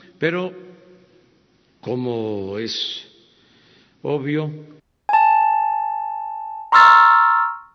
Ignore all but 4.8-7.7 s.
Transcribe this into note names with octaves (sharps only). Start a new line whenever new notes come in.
G#5 A5
A#5 C6 C#6 E6 F6 A6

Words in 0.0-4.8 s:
pero como es obvio,